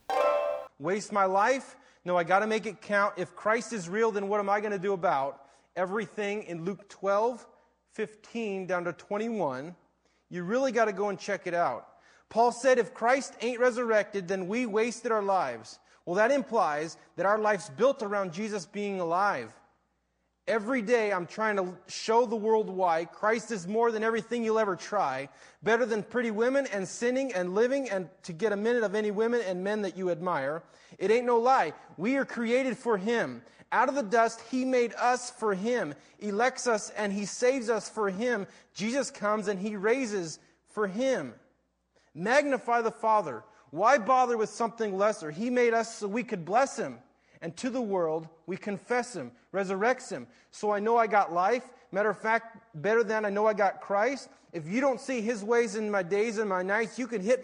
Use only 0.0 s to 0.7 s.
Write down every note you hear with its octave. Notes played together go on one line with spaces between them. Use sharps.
C5 D5 E5 G5